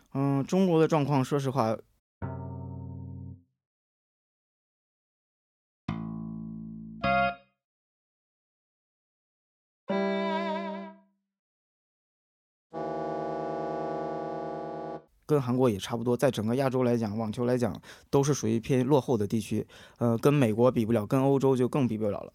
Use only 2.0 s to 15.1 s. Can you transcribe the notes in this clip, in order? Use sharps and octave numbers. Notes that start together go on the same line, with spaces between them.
F#2 C3
A1
C2 C#5 F5 D#6
G3 E4
D#2 E3